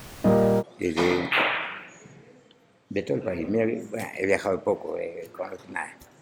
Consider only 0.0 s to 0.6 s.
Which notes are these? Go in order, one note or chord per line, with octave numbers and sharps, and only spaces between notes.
A#2 G3 A#3 D#5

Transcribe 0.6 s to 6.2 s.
desde, de todo el país. Mira, he viajado poco, eh, nada,